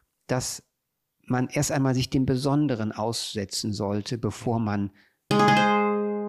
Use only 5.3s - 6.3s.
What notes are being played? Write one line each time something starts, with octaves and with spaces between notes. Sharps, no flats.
G#3
G#4
G#3
C5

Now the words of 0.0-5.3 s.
dass man erst einmal sich dem Besonderen aussetzen sollte, bevor man